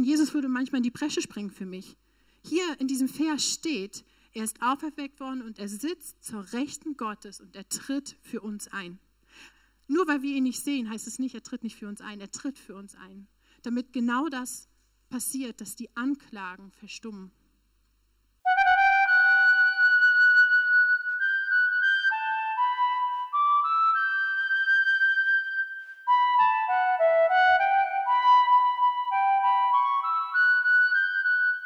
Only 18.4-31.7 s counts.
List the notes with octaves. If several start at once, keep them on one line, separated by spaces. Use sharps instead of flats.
F#5
G5
F#5
G5
F#6
G6
F#6
F#6
G6
A5
B5
D6
E6
G6
B5
A5
F#5
E5
F#5
G5
B5
B5
B5
G5
B5
C#6
E6
F#6
F#6
G6
F#6